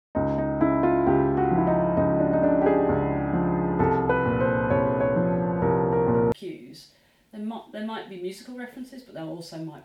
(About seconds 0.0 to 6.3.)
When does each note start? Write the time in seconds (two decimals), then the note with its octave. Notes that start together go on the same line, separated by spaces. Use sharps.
0.15 C#2 D#4
0.38 D#4
0.61 C#3 E4
0.83 F4
1.06 C#2 G4
1.37 F#4
1.51 F3
1.58 E4
1.67 D#4
1.97 C#2 D#4
2.20 D4
2.33 D#4
2.42 C#3 D4
2.61 G4
2.66 G#4
2.89 C#2
3.33 F3
3.79 C2 A4
4.09 B4
4.25 A#2
4.40 C5
4.70 C2 C#5
5.00 C#5
5.16 F3
5.62 C2 A#4
5.92 A#4
6.07 A#2
6.14 A#4